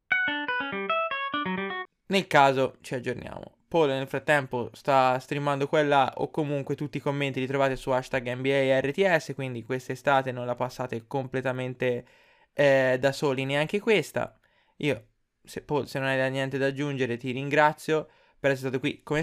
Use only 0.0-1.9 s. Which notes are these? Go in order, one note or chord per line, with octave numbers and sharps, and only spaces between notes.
F#5
D4
B4
C#4
G3
E5
C#5
D4
F#3
G3
F#4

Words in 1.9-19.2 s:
nel caso ci aggiorniamo. Paul nel frattempo sta streamando quella o comunque tutti i commenti li trovate su hashtag NBA RTS, quindi quest'estate non la passate completamente eh, da soli neanche questa. Io, se, Paul, se non hai niente da aggiungere, ti ringrazio per essere stato qui come